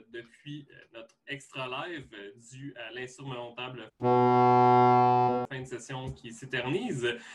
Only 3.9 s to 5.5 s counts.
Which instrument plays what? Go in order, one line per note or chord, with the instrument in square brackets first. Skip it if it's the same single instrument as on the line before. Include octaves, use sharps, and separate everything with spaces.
[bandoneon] B2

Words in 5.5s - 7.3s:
fin de session qui s'éternise.